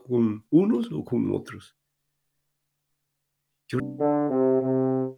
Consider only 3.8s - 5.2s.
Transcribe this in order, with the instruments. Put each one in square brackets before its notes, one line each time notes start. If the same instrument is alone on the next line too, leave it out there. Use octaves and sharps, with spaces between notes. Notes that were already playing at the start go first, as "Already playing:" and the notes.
Already playing: [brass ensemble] C3 G3 B3 D4
[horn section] D3
C3
C3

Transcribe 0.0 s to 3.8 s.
con unos o con otros. Yo